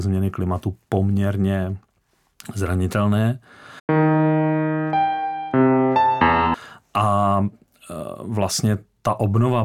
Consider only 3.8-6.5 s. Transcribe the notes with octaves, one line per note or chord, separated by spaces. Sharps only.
D#3
G5
C3
A5
E2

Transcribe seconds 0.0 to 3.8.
změny klimatu poměrně zranitelné